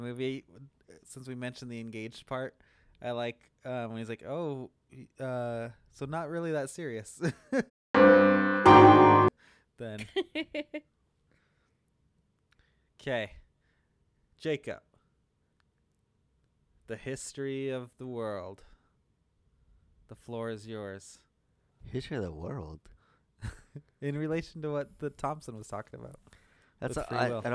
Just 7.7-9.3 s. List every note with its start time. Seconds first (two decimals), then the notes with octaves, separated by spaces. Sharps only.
7.94 G2 C4
8.66 G#2 D#3 D4 F#4 G5 A#5 C6 D6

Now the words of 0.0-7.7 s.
movie. Since we mentioned the engaged part, I like um, when he's like, "Oh, uh, so not really that serious."